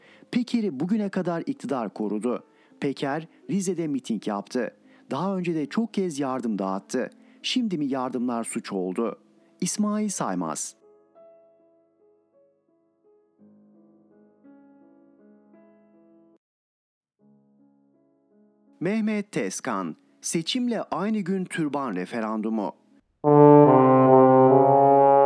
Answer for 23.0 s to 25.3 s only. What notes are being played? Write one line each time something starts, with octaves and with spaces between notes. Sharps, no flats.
D3
C3
C3
C#3